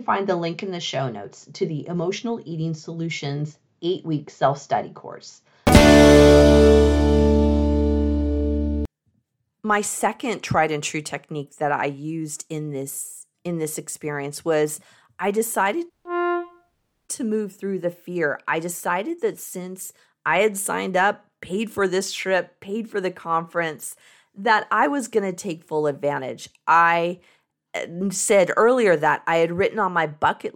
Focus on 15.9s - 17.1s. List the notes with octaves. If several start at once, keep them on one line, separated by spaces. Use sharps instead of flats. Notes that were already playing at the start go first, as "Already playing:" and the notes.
F4